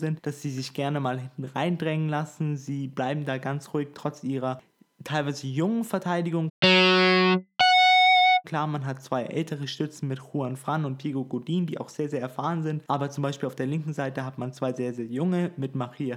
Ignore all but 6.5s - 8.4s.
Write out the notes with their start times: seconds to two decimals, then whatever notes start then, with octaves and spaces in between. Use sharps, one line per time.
6.63 F#3
7.61 F#5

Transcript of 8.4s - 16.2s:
Klar, man hat zwei ältere Stützen mit Juan Fran und Diego Godin, die auch sehr, sehr erfahren sind. Aber zum Beispiel auf der linken Seite hat man zwei sehr, sehr junge mit Maria